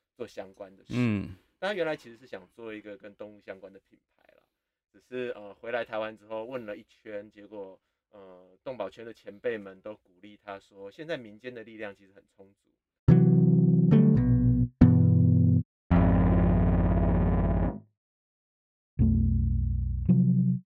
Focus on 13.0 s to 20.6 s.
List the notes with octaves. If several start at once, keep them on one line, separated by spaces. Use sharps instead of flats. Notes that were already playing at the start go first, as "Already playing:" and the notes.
C3 E3 F#3
D3 F#3 G3 A3
A#1 B2
G2 B2 E3 B3
G#1 F2
B1 F2 A3
C3 F3 F#3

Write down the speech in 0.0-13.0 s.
做相关的事。嗯，但原来其实是想做一个跟动物相关的品牌了，只是呃回来台湾之后问了一圈，结果呃动保圈的前辈们都鼓励他说，现在民间的力量其实很充足，